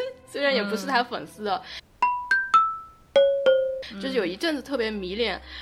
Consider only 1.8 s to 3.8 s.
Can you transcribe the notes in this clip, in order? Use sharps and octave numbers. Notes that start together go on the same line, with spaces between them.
B5
G6
E6
C#5
C5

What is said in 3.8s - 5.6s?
就是有一阵子特别迷恋，